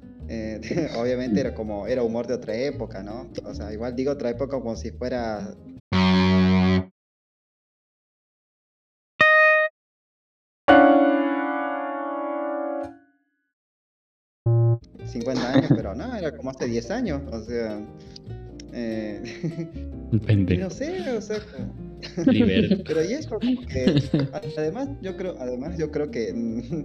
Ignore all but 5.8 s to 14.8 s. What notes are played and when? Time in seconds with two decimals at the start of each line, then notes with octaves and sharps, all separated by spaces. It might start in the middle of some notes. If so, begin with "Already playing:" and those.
5.93 F#2
9.21 D#5
10.68 C#4 D4 E4 F5 F#5 F#6
14.46 A#2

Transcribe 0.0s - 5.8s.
Eh, obviamente era como, era humor de otra época, ¿no? O sea, igual digo otra época como si fuera